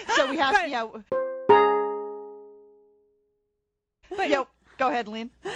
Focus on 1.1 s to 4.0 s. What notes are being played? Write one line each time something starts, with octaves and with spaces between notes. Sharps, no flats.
C5
G#4 F#5 A#5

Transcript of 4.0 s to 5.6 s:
yeah. Go ahead, Lynn.